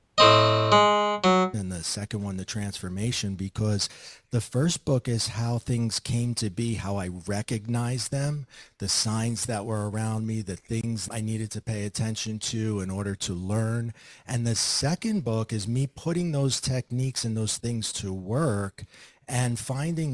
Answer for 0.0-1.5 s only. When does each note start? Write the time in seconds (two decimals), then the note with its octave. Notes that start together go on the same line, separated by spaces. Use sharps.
0.18 A2 C4 D#5
0.72 G#3
1.24 F#3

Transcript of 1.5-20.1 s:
and the second one The Transformation because the first book is how things came to be, how I recognized them, the signs that were around me, the things I needed to pay attention to in order to learn. And the second book is me putting those techniques and those things to work and finding